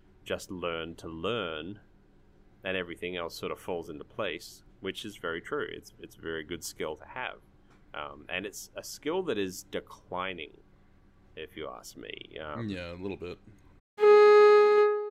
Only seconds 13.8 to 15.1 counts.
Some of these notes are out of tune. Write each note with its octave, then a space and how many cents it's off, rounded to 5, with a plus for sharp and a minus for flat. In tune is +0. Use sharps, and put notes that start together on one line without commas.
G#4 +10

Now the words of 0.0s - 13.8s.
just learn to learn, and everything else sort of falls into place which is very true. It's it's a very good skill to have, um, and it's a skill that is declining if you ask me. Um, Yeah, a little bit.